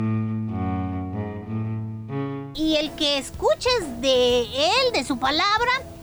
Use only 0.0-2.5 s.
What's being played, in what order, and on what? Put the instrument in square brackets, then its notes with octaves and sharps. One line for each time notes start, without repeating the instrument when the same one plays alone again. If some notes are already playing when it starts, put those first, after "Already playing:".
Already playing: [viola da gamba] A2
F#2
G#2
A2
C#3